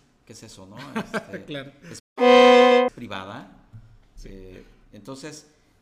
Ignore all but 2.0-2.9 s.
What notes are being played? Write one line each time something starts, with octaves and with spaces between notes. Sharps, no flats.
B3 C5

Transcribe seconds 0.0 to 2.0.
¿qué es eso? no? Este, claro. Es